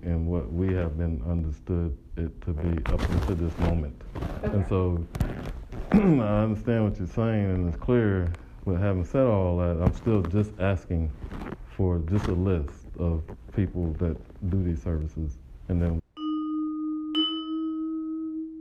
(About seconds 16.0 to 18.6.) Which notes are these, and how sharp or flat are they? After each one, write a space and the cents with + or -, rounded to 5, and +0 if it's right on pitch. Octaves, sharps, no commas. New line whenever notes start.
D#4 -15
D#4 +40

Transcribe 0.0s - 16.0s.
and what we have been understood it to be up until this moment. And so I understand what you're saying and it's clear, but having said all that, I'm still just asking for just a list of people that do these services. And then